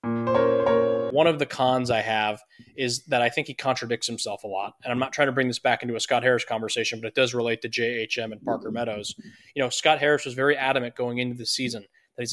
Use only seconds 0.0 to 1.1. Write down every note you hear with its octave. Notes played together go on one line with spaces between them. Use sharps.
A#2
C5
C#4 A#4 C#5
C5
A#2 A#4 C#5